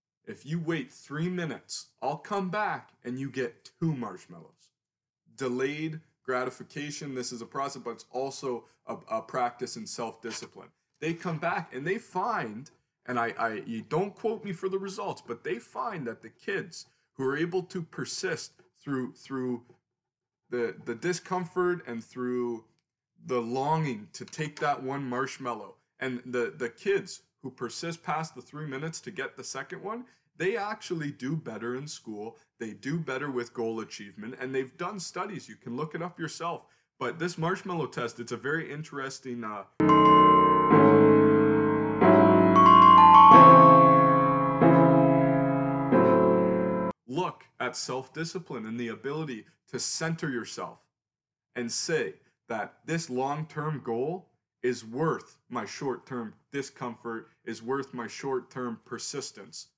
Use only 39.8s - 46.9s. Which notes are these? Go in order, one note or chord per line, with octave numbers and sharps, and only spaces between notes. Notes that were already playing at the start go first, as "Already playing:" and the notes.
Already playing: F#2 D#3 A3 D#4
C6
C6
G#2 D#3 A3 C#4
G#2 F#3 C#4 E4
C#6
C6
C6
A5
C#6
C#3 E3 C4 C#6
C#3 E3 C4 E4
A2 F#3 C4